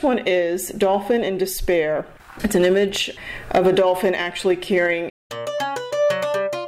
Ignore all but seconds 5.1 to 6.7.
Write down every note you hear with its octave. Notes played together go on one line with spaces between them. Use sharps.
A#2
D5
C#4
B4
D5
F#3
D4
G3
F4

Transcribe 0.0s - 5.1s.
one is Dolphin in Despair. It's an image of a dolphin actually carrying